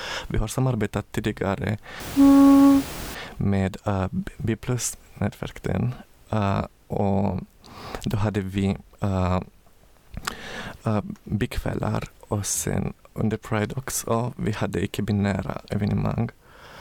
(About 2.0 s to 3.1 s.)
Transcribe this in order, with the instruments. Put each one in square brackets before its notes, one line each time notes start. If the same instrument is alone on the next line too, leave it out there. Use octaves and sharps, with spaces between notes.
[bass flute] C#4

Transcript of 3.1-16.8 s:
med uh, B plus-nätverken uh, och då hade vi uh, uh, bikvällar och sen under Pride också, vi hade icke-binära evenemang.